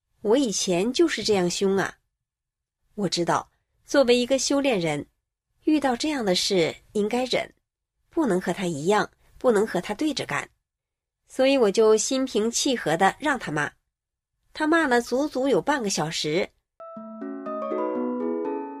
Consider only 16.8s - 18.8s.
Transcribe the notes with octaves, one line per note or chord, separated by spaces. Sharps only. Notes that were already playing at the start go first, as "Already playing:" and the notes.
Already playing: E5 E6
A3
C#4 F#4
A3 D#5 D#6
C#5 C#6
D#4 F#4 A4
B4 B5
B3
E4 G#4
C#4 A4 A5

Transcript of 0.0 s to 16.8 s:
我以前就是这样凶啊！我知道，作为一个修炼人。遇到这样的事，应该忍，不能和他一样，不能和他对着干，所以我就心平气和的让他骂。他骂了足足有半个小时，